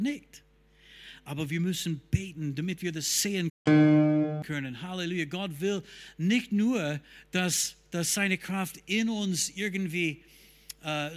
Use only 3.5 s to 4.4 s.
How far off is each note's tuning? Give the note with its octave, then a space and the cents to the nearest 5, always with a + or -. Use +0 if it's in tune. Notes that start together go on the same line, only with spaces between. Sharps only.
D#3 -40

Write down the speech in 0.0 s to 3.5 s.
nicht. Aber wir müssen beten, damit wir das sehen